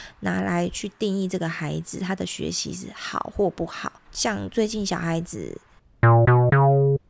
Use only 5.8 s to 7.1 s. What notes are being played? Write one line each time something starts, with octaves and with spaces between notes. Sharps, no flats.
A#2
B2
C#3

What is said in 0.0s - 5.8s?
拿来去定义这个孩子他的学习是好或不好。像最近小孩子。